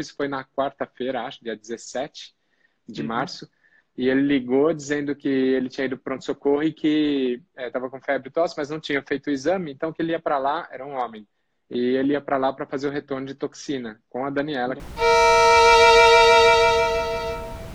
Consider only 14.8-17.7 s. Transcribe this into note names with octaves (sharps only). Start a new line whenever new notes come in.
A#4 E5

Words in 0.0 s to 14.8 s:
Isso foi na quarta-feira, acho, dia 17 de uhum. março. E ele ligou dizendo que ele tinha ido pronto-socorro e que estava é, com febre e tosse, mas não tinha feito o exame, então que ele ia para lá, era um homem. E ele ia para lá para fazer o retorno de toxina com a Daniela, Nossa.